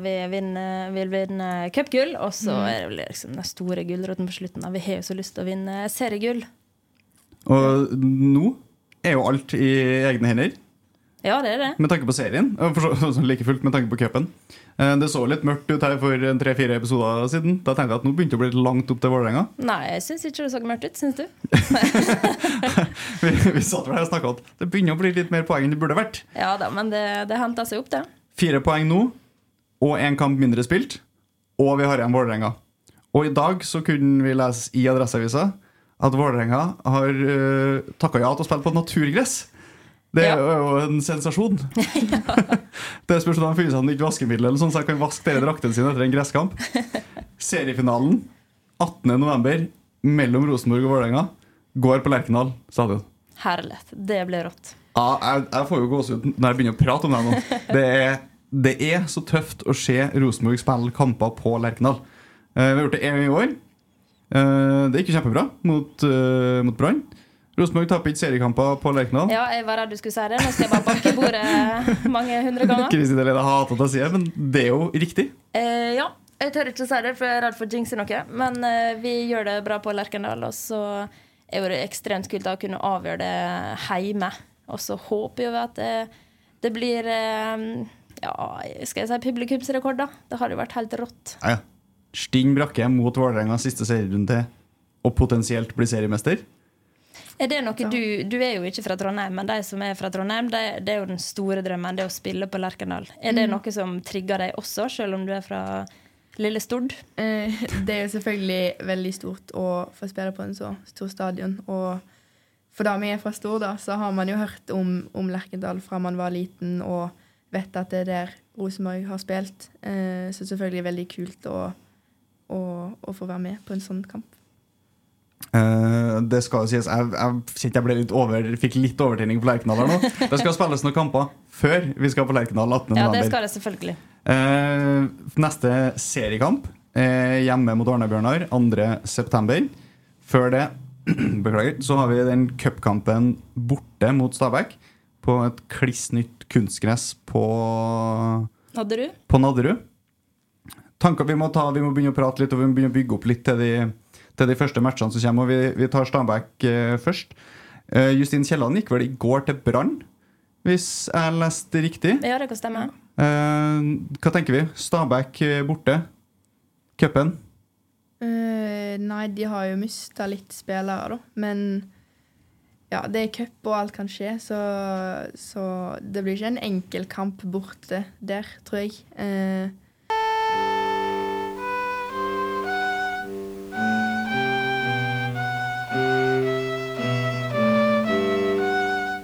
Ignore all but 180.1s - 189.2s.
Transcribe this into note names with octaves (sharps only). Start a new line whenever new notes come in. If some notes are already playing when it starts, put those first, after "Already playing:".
Already playing: A4
G2
B4
G2 C5
F#5
G2
A2 F#5
C3 G5
B2
F#5
C3 F#5
E5
B2 E5
A2 D5
G2 E5
F#5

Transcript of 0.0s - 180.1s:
Vi vinner, vil vinne cupgull, og så Mm. er det vel liksom den store gulroten på slutten. da. Vi har jo så lyst til å vinne seriegull. Og nå er jo alt i egne hender. Ja, det er det. Med tanke på serien, sånn like fullt med tanke på cupen. Eh, Det så litt mørkt ut her for tre-fire episoder siden. Da tenkte jeg at nå begynte det å bli litt langt opp til Vålerenga. Nei, jeg syns ikke det så mørkt ut. Syns du? Vi, vi satt vel her og snakka at det begynner å bli litt mer poeng enn det burde vært. Ja da, men det, det henta seg opp, det. Fire poeng nå, og én kamp mindre spilt. Og vi har igjen Vålerenga. Og i dag så kunne vi lese i Adresseavisa at Vålerenga har uh, takka ja til å spille på naturgress. Det er Ja. jo en sensasjon. det spørs om de har seg nytt vaskemiddel, eller sånn, så jeg kan vaske dere draktene sine etter en gresskamp. Seriefinalen 18.11. mellom Rosenborg og Vålerenga går på Lerkendal stadion. Herlig. Det blir rått. Ja, jeg, jeg får jo gåsehud når jeg begynner å prate om det nå. Det er, det er så tøft å se Rosenborg spille kamper på Lerkendal. Eh, vi har gjort det én gang i år. Eh, det gikk jo kjempebra mot, uh, mot Brann. Rosenborg taper ikke seriekamper på Lerkendal. Ja, jeg var redd du skulle si det. Nå skal jeg bare banke i bordet mange hundre ganger. Kristin Helene hater å si det, men det er jo riktig. Eh, ja, jeg tør ikke si det, for jeg er redd for å jinxe noe. Men eh, vi gjør det bra på Lerkendal, og så er det ekstremt kult å kunne avgjøre det hjemme. Og så håper vi at det, det blir eh, ja, skal jeg si publikumsrekord, da. Det hadde jo vært helt rått. Ja, ja. Sting Brakke mot Vålerenga siste serierunde og potensielt bli seriemester. Er det noe du Du er jo ikke fra Trondheim, men de som er fra Trondheim, det, det er jo den store drømmen, det å spille på Lerkendal. Er det noe som trigger deg også, selv om du er fra lille Stord? Eh, det er jo selvfølgelig veldig stort å få spille på en så stor stadion. Og for da vi er fra Stord, da, så har man jo hørt om, om Lerkendal fra man var liten, og vet at det er der Rosenborg har spilt. Eh, så selvfølgelig veldig kult å, å, å få være med på en sånn kamp. Eh, det skal sies, jeg, jeg jeg ble litt over, fikk litt overtenning på Lerkendal nå. Det skal spilles noen kamper før vi skal på Lerkendal 18. Ja, det skal det selvfølgelig. Uh, neste seriekamp er hjemme mot Arne-Bjørnar 2.9. Før det beklager, så har vi den cupkampen borte mot Stabæk på et kliss nytt kunstgress på, Nadderud. på Nadderud. Tanker vi må ta, vi må begynne å prate litt og vi må begynne å bygge opp litt til de, til de første matchene som kommer. og Vi, vi tar Stabæk eh, først. Eh, Justin Kielland gikk vel i går til Brann, hvis jeg leste riktig. Ja, det kan stemme. Eh, hva tenker vi? Stabæk borte. Cupen. Eh, Eh, nei, de har jo mista litt spillere, da. Men ja, det er cup, og alt kan skje. Så, så det blir ikke en enkel kamp borte der, tror jeg. Uh,